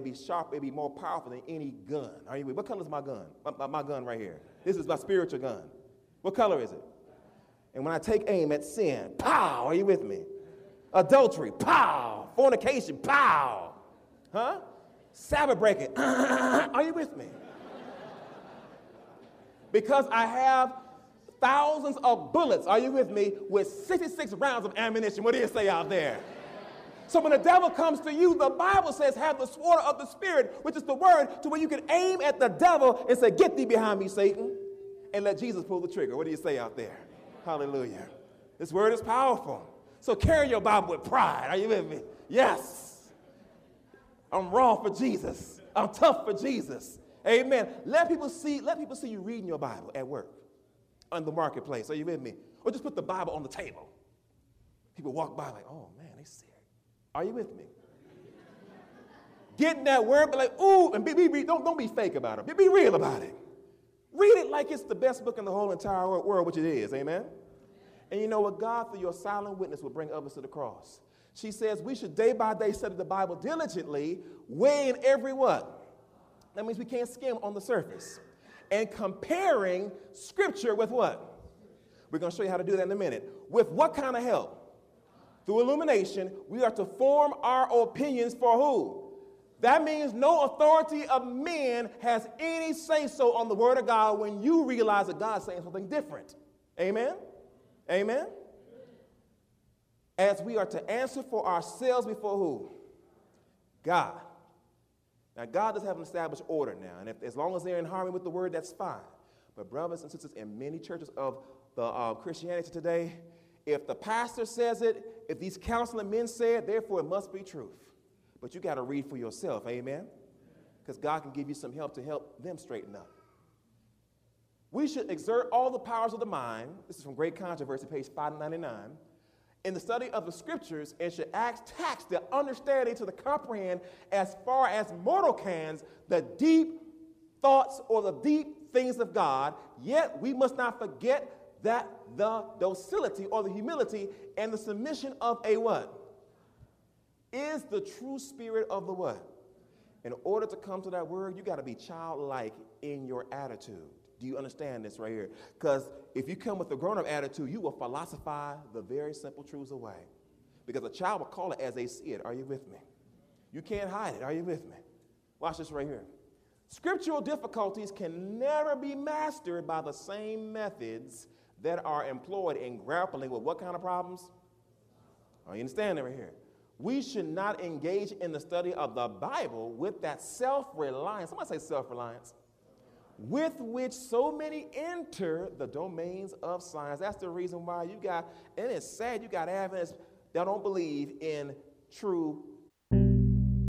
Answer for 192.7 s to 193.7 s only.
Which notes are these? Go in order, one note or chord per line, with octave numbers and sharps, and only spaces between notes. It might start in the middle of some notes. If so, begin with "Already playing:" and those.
B1 B2 G3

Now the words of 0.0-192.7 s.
be sharp, it'd be more powerful than any gun. Are you? What color is my gun? My, my, my gun right here. This is my spiritual gun. What color is it? And when I take aim at sin, pow, are you with me? Adultery, pow. Fornication, pow. Huh? Sabbath breaking, are you with me? Because I have thousands of bullets, are you with me, with 66 rounds of ammunition. What do you say out there? So when the devil comes to you, the Bible says, have the sword of the Spirit, which is the word, to where you can aim at the devil and say, Get thee behind me, Satan, and let Jesus pull the trigger. What do you say out there? Hallelujah. This word is powerful. So carry your Bible with pride. Are you with me? Yes. I'm raw for Jesus. I'm tough for Jesus. Amen. Let people see, let people see you reading your Bible at work, on the marketplace. Are you with me? Or just put the Bible on the table. People walk by like, oh man, they see it. Are you with me? Getting that word, but like, ooh, and be, be, don't, don't be fake about it. Be, be real about it. Read it like it's the best book in the whole entire world, which it is. Amen. And you know what? God, through your silent witness, will bring others to the cross. She says we should day by day study the Bible diligently, weighing every what? That means we can't skim on the surface. And comparing scripture with what? We're going to show you how to do that in a minute. With what kind of help? Through illumination, we are to form our opinions for who? That means no authority of men has any say so on the word of God when you realize that God's saying something different. Amen? Amen? As we are to answer for ourselves before who? God. Now, God does have an established order now, and if, as long as they're in harmony with the word, that's fine. But, brothers and sisters, in many churches of the uh, Christianity today, if the pastor says it, if these counseling men say it, therefore it must be truth. But you got to read for yourself, amen? Because God can give you some help to help them straighten up. We should exert all the powers of the mind. This is from Great Controversy, page 599. In the study of the scriptures, and should tax the understanding to the comprehend as far as mortal cans the deep thoughts or the deep things of God. Yet we must not forget that the docility or the humility and the submission of a what? Is the true spirit of the what? In order to come to that word, you got to be childlike in your attitude. Do you understand this right here? Because if you come with a grown up attitude, you will philosophize the very simple truths away. Because a child will call it as they see it. Are you with me? You can't hide it. Are you with me? Watch this right here. Scriptural difficulties can never be mastered by the same methods that are employed in grappling with what kind of problems? Are you understand that right here? We should not engage in the study of the Bible with that self reliance. Somebody say self reliance with which so many enter the domains of science. That's the reason why you got, and it's sad, you got Adventists that don't believe in true